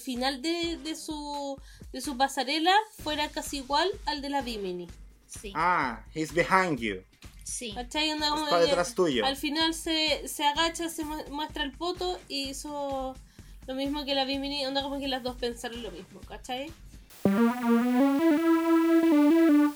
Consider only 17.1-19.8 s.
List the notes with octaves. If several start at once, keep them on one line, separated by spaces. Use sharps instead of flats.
G3
A#3
B3
A#3
B3
C#4
E4
D4
E4
E4
D4
E4
D4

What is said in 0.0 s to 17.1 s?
final de, de su de su pasarela fuera casi igual al de la Bimini. Sí, Ah, he's behind you. sí. ¿Cachai? Onda como Está de- detrás tuyo. Al final se, se agacha, se mu- muestra el poto y hizo lo mismo que la Bimini. Onda como que las dos pensaron lo mismo, ¿cachai?